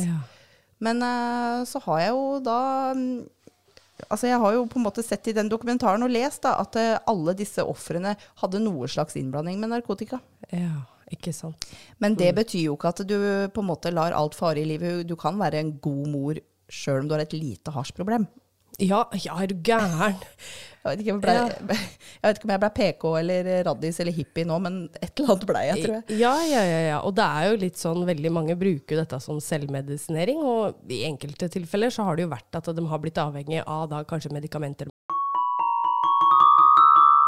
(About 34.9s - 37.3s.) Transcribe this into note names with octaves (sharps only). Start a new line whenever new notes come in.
C#6
B5
A#5
B5
C#6
C#6
D#6
D6
D#6
E6
D6